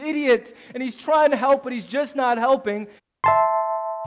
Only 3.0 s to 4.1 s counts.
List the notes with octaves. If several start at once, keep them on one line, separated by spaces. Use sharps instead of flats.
E5 A5 C6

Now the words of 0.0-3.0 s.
idiot and he's trying to help, but he's just not helping.